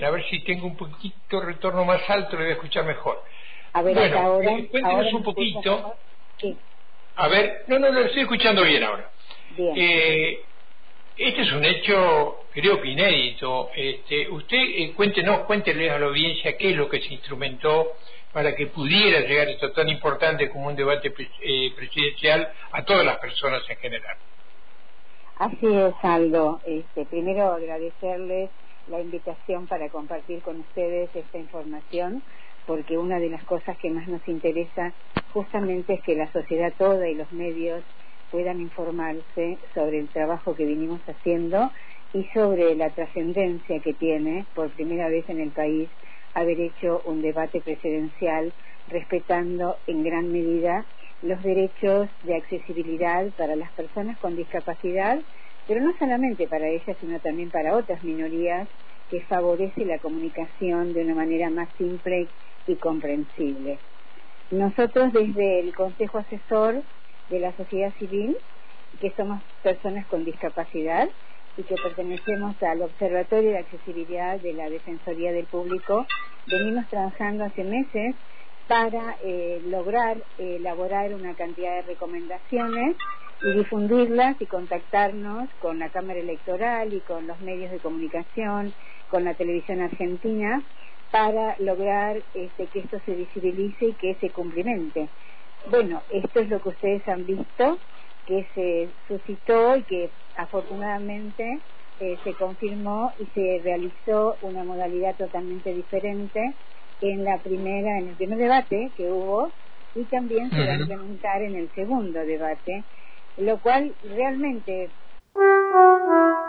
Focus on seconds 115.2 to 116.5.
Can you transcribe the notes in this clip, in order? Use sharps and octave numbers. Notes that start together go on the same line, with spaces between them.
G4
F#4
E4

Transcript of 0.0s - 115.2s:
A ver si tengo un poquito retorno más alto, le voy a escuchar mejor. A ver, bueno, ahora, eh, cuéntenos un poquito. A ver, no, no, lo estoy escuchando bien ahora. Bien. Eh, este es un hecho, creo que inédito. Este, usted eh, cuéntenos, cuéntenle a la audiencia qué es lo que se instrumentó para que pudiera llegar esto tan importante como un debate eh, presidencial a todas las personas en general. Así es, Aldo. Este, primero agradecerles la invitación para compartir con ustedes esta información, porque una de las cosas que más nos interesa justamente es que la sociedad toda y los medios puedan informarse sobre el trabajo que vinimos haciendo y sobre la trascendencia que tiene por primera vez en el país haber hecho un debate presidencial respetando en gran medida los derechos de accesibilidad para las personas con discapacidad, pero no solamente para ellas, sino también para otras minorías, que favorece la comunicación de una manera más simple y comprensible. Nosotros desde el Consejo Asesor de la Sociedad Civil, que somos personas con discapacidad, y que pertenecemos al Observatorio de Accesibilidad de la Defensoría del Público, venimos trabajando hace meses para eh, lograr elaborar una cantidad de recomendaciones y difundirlas y contactarnos con la Cámara Electoral y con los medios de comunicación, con la televisión argentina, para lograr este, que esto se visibilice y que se cumplimente. Bueno, esto es lo que ustedes han visto que se suscitó y que afortunadamente eh, se confirmó y se realizó una modalidad totalmente diferente en la primera, en el primer debate que hubo y también se va a implementar en el segundo debate, lo cual realmente